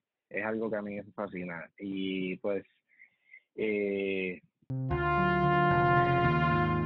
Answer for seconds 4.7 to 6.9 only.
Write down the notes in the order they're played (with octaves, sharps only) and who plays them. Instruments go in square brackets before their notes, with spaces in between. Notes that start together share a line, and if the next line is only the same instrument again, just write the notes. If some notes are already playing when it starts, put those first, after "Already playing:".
Already playing: [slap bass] C3
[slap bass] D2 [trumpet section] F4
[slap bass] F#3
D3
F1
C#3
D#2
G#2